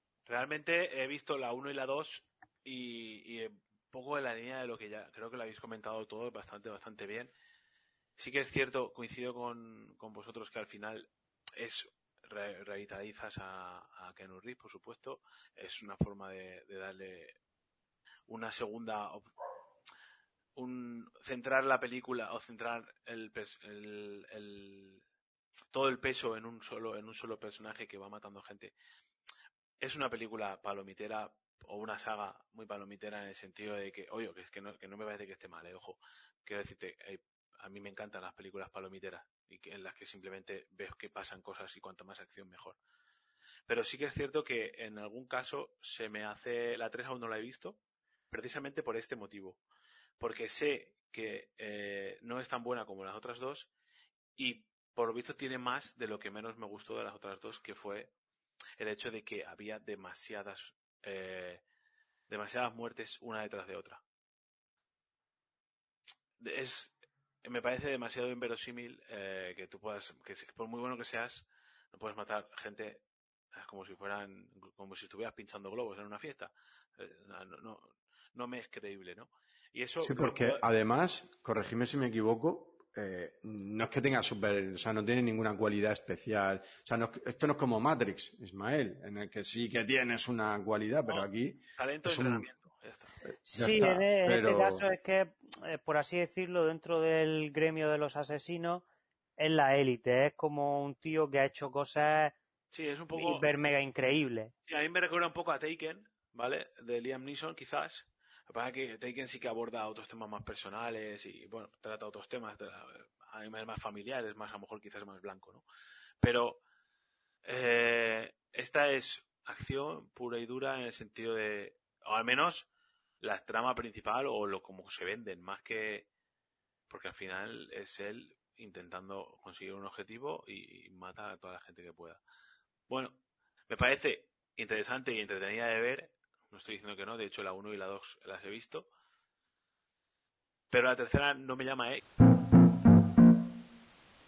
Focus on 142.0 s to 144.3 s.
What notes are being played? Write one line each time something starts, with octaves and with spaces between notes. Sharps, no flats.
A#2 F3 C4
A#2 F3 C4
G#2 F3 A#3
F3 A#3